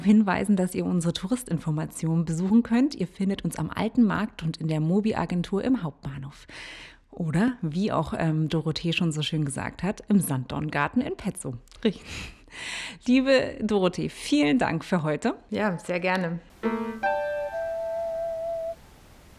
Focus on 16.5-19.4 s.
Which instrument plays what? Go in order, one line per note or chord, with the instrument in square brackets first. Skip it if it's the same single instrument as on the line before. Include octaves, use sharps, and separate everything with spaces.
[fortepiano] A3 A#3
[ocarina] D5 [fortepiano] G5 A5
[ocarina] E5